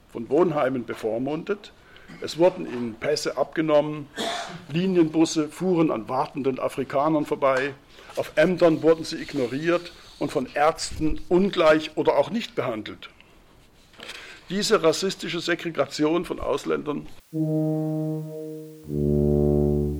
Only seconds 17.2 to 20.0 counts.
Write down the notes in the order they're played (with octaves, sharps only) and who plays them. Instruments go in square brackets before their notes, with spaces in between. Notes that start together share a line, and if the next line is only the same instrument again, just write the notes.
[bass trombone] D#3
D2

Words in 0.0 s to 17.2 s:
von Wohnheimen bevormundet. Es wurden ihnen Pässe abgenommen, Linienbusse fuhren an wartenden Afrikanern vorbei, auf Ämtern wurden sie ignoriert und von Ärzten ungleich oder auch nicht behandelt. Diese rassistische Segregation von Ausländern